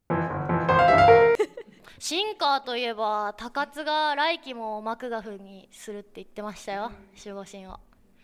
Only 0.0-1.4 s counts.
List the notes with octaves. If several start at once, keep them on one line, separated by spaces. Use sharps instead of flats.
F2 E3
G1
F2 E3
G#1 C5
F5
G2 E3 G3 E5
F5
G#1 A#4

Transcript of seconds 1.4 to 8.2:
シンカーといえば高津が来季もマクガフにするって言ってましたよ守護神を